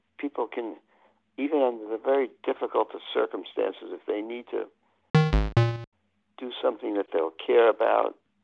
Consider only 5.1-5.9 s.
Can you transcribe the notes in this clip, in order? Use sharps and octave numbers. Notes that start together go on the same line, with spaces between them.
D#3
G#1
A#2